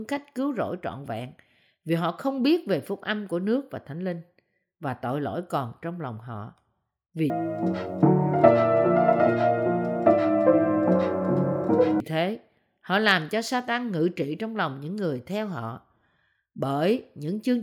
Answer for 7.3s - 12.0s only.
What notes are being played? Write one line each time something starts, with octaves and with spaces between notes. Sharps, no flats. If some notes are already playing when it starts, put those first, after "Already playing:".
Already playing: A2 E3 D#5 F5
F#2
D3 F#3
F5
A#2 D5 E5
F3
F5
E5
D#5 F5
A#2
F3
G#2 D5 E5
E3 C5 D5
F#2
C#3 F3
G#2 A#4
B4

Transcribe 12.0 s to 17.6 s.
thế, họ làm cho Satan ngự trị trong lòng những người theo họ bởi những chương